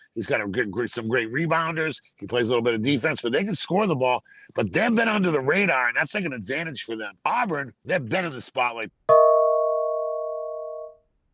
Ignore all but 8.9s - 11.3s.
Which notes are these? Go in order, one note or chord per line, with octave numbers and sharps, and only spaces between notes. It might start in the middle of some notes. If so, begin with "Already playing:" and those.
A#4 D#5 E5 C#6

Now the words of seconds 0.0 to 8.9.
He's got a good, some great rebounders. He plays a little bit of defense, but they can score the ball. But they've been under the radar, and that's like an advantage for them. Auburn, they've been in the spotlight.